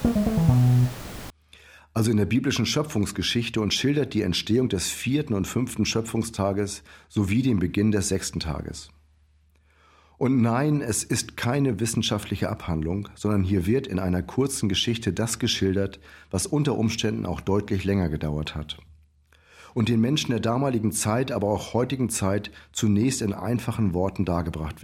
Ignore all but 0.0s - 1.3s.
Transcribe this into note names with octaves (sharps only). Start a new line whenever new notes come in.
A#3
G#3
A3
E3
B2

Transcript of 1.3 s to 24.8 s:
also in der biblischen Schöpfungsgeschichte und schildert die Entstehung des vierten und fünften Schöpfungstages sowie den Beginn des sechsten Tages. Und nein, es ist keine wissenschaftliche Abhandlung, sondern hier wird in einer kurzen Geschichte das geschildert, was unter Umständen auch deutlich länger gedauert hat. Und den Menschen der damaligen Zeit, aber auch heutigen Zeit zunächst in einfachen Worten dargebracht